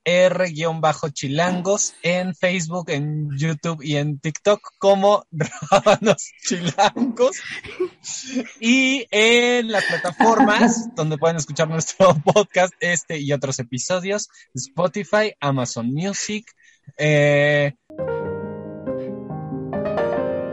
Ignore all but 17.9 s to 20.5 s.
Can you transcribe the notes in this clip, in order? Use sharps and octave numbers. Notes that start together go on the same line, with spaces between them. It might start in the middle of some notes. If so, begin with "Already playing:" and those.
Already playing: D#4
D#3 C5
A#4
G2
A#4
G#3
D#4
C3 C5
G#3
D#3
C3
G#3 D5
D#5
F3 A#4 D5
D5
C4 C5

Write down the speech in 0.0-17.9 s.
R-chilangos, en Facebook, en YouTube y en TikTok como rábanos chilangos. Y en las plataformas donde pueden escuchar nuestro podcast, este y otros episodios, Spotify, Amazon Music, eh,